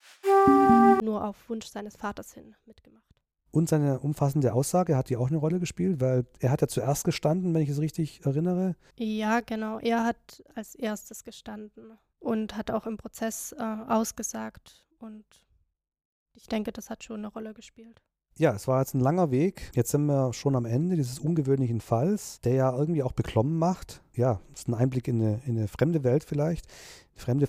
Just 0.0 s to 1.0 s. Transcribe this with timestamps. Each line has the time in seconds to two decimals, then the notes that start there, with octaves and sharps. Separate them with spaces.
0.25 G4
0.47 C#4
0.69 A#3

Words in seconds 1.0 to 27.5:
nur auf Wunsch seines Vaters hin mitgemacht. Und seine umfassende Aussage hat die auch eine Rolle gespielt, weil er hat ja zuerst gestanden, wenn ich es richtig erinnere. Ja, genau. Er hat als erstes gestanden und hat auch im Prozess äh, ausgesagt. Und ich denke, das hat schon eine Rolle gespielt. Ja, es war jetzt ein langer Weg. Jetzt sind wir schon am Ende dieses ungewöhnlichen Falls, der ja irgendwie auch beklommen macht. Ja, ist ein Einblick in eine, in eine fremde Welt vielleicht, fremde